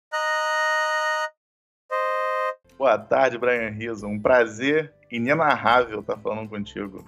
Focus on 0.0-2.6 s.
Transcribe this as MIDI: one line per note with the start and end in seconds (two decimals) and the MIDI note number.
0.13 1.24 75
0.13 1.24 82
0.13 1.24 90
1.91 2.49 72
1.91 2.49 75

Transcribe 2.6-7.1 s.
Boa tarde, Brian Rizzo. Um prazer inenarrável estar tá falando contigo.